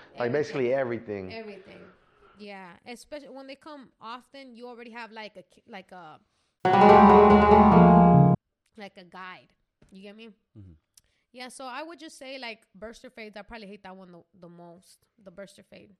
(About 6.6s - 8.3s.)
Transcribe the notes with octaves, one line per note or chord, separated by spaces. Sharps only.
F#3
G3
G#3
D#2 G3 A3
F#3 G#3
D#2 F#3 G#3
G#3
G3 A3
F3 G#3 A#3
C#3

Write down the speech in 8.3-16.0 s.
like a guide. You get me? Mm-hmm. Yeah, so I would just say like burster fades. I probably hate that one the, the most. The burster fade.